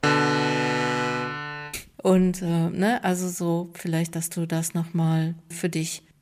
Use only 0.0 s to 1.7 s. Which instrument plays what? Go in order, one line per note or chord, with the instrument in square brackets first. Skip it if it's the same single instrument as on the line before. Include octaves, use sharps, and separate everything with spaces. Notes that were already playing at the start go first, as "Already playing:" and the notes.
[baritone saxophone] B2 [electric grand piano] D3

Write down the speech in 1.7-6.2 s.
Und äh, ne, also so vielleicht, dass du das nochmal für dich